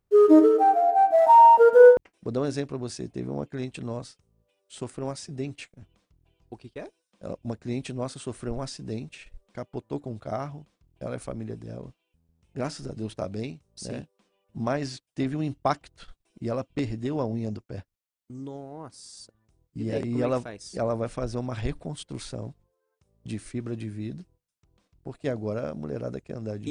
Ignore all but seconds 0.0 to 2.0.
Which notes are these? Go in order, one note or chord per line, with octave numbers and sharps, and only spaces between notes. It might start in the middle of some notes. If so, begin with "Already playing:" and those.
G#4
D#4
A4
G5
F5
G5
E5
A#5
A#4
B4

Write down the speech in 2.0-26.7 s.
vou dar um exemplo para você. Teve uma cliente nossa sofreu um acidente. cara. O que que é? Uma cliente nossa sofreu um acidente, capotou com o carro, ela e a família dela. Graças a Deus está bem, Sim. né? Mas teve um impacto e ela perdeu a unha do pé. Nossa. E, daí, aí é ela, ela vai fazer uma reconstrução de fibra de vidro, porque agora a mulherada quer andar de.